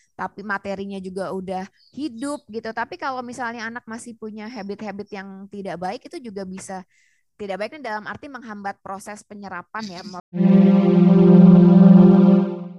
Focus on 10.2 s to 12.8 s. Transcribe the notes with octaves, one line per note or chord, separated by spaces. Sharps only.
F3 G3